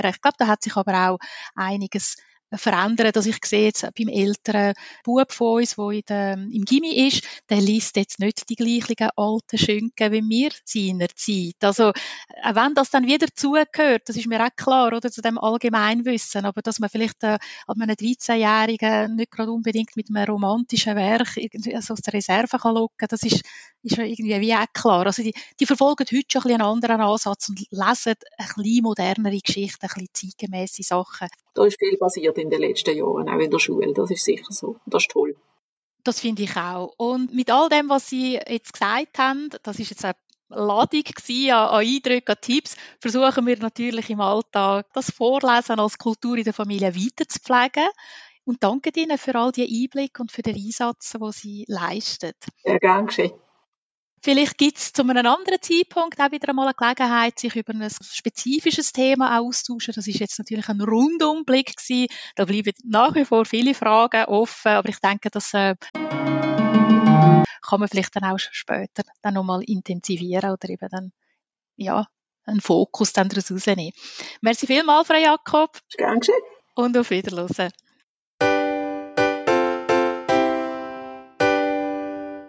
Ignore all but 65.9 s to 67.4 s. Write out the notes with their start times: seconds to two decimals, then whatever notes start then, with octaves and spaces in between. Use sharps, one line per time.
65.95 D#4
66.11 C#3
66.27 D#4
66.42 D#4
66.58 A3
66.74 A3
66.90 A3
67.06 D#3
67.22 F3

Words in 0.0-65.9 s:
Ich glaube, da hat sich aber auch einiges verändern, dass ich sehe jetzt beim älteren Bub von uns, der in der, im Gimmi ist, der liest jetzt nicht die gleichen alten Schünken wie wir seiner Zeit. Also, auch wenn das dann wieder zugehört, das ist mir auch klar, oder, zu dem Allgemeinwissen, aber dass man vielleicht äh, ab einem 13-Jährigen nicht gerade unbedingt mit einem romantischen Werk irgendwie aus der Reserve kann locken, das ist, ist irgendwie wie auch klar. Also, die, die verfolgen heute schon ein bisschen einen anderen Ansatz und lesen ein bisschen modernere Geschichten, ein bisschen zeitgemäße Sachen. Da ist viel passiert in den letzten Jahren, auch in der Schule. Das ist sicher so. Das ist toll. Das finde ich auch. Und mit all dem, was Sie jetzt gesagt haben, das ist jetzt eine Ladung an, an Eindrücken, an Tipps, versuchen wir natürlich im Alltag das Vorlesen als Kultur in der Familie weiter zu pflegen. Und danke Ihnen für all die Einblicke und für den Einsatz, den Sie leisten. Ja, gern geschehen. Vielleicht gibt es zu einem anderen Zeitpunkt auch wieder einmal eine Gelegenheit, sich über ein spezifisches Thema auszutauschen. Das ist jetzt natürlich ein Rundumblick gewesen. Da bleiben nach wie vor viele Fragen offen, aber ich denke, das äh,